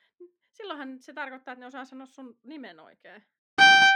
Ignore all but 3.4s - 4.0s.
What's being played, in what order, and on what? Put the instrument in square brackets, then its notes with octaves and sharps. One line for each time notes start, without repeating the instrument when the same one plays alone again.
[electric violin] G5